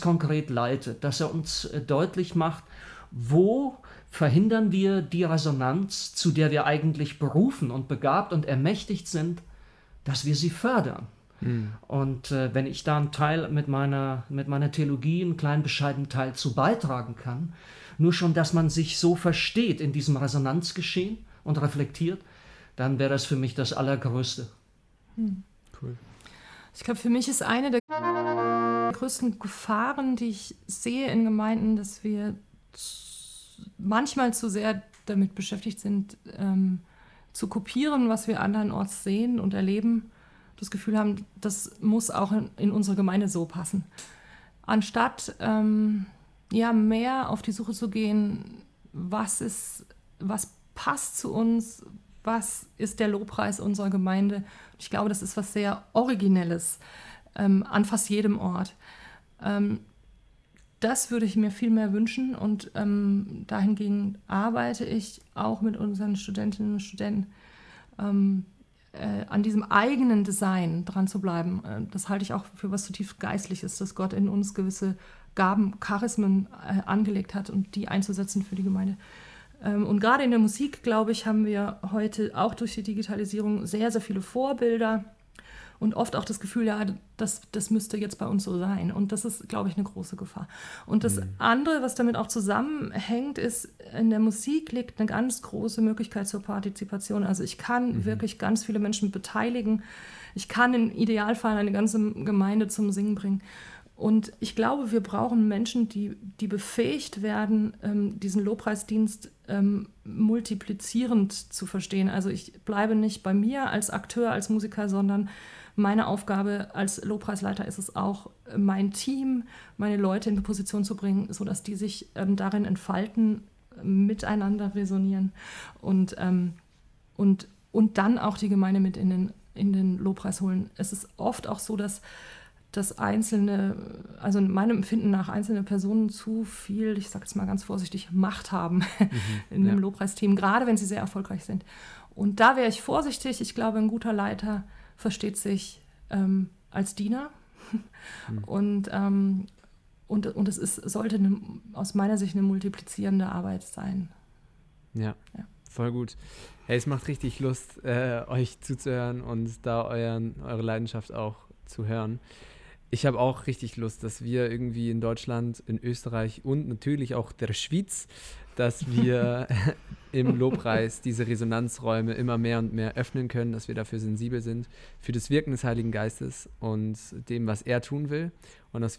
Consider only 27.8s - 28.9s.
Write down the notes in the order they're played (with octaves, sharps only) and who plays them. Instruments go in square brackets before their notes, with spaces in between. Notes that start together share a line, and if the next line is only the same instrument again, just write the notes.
[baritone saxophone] A#2 [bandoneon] D#4
[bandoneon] F4
D#4
D#4
A#3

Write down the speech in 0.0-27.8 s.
konkret leitet, dass er uns äh, deutlich macht, wo verhindern wir die Resonanz, zu der wir eigentlich berufen und begabt und ermächtigt sind, dass wir sie fördern. Mhm. Und äh, wenn ich da einen Teil mit meiner, mit meiner Theologie, einen kleinen bescheidenen Teil zu beitragen kann, nur schon, dass man sich so versteht in diesem Resonanzgeschehen und reflektiert, dann wäre das für mich das Allergrößte. Mhm. Cool. Ich glaube, für mich ist eine der